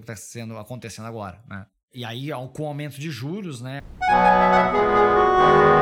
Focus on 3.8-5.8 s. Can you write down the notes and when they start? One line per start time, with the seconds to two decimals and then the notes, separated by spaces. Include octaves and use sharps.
4.01 F#5
4.08 B2 F#3 B3 G#5
4.24 G#5
4.41 E5
4.52 F#5
4.56 E5
4.72 A#2 G#3 B3 G#4
4.94 G#4
5.15 F#4
5.37 E2 D#3 G#3 B3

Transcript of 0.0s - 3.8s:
é o que está acontecendo agora, né? E aí, com o aumento de juros, né?